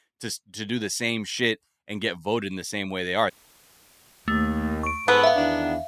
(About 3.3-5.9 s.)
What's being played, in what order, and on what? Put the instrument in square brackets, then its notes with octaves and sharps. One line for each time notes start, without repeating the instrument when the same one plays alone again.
[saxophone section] D#2 [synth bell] A3
[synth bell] C#6 D7
[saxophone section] G#2 A4 B4 [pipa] B3
[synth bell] E5 F5
[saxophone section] E2 D#3 D4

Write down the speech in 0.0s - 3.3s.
to to do the same shit and get voted in the same way they are.